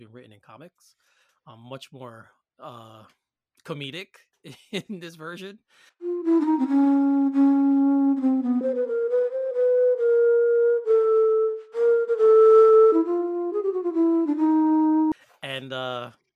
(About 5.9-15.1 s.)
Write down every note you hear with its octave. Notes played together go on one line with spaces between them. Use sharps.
F4
E4
D4
D#4
C4
C#4
C#4
C#4
C4
B3
C5
B4
A#4
B4
C5
B4
A#4
A4
A#4
A#4
A4
E4
F4
G#4
G4
F#4
F4
E4
D4
D#4